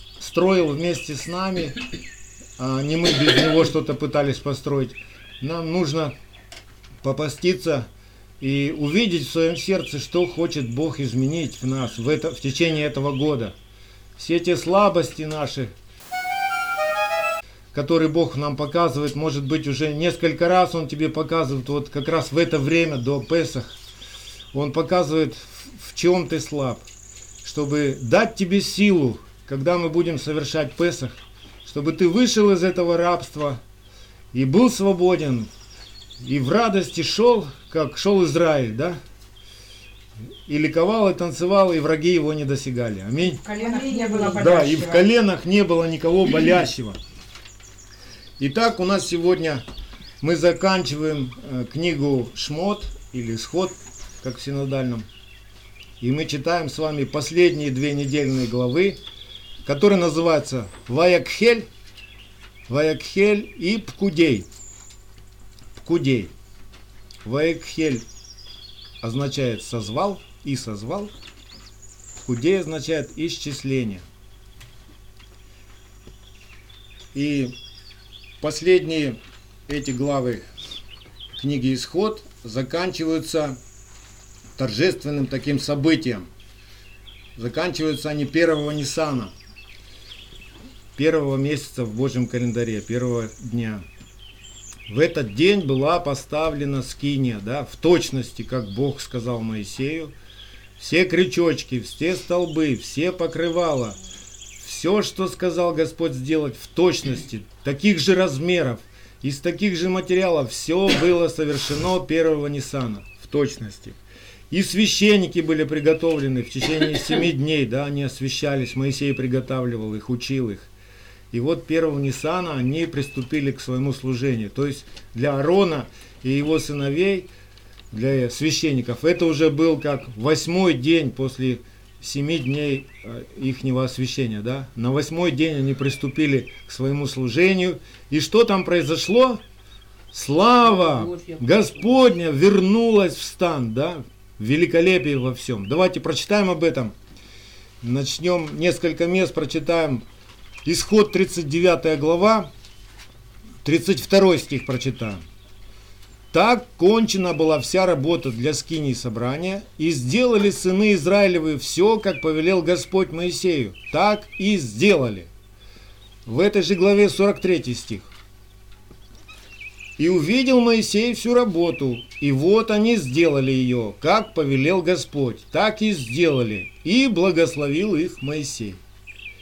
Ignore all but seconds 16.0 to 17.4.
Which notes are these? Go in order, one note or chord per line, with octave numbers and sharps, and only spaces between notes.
F#5
G5
F6
D#5
G#5
E5
E6